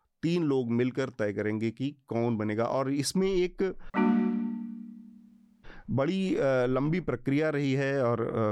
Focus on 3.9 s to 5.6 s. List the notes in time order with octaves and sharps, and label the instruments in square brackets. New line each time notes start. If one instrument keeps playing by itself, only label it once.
[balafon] G3 G#3 A#3 D4 F#4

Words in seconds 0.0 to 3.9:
तीन लोग मिलकर तय करेंगे कि कौन बनेगा। और इसमें एक